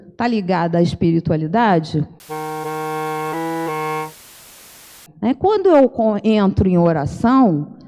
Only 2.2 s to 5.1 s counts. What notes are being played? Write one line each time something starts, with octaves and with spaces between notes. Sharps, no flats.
D#3
D#3
E3
D#3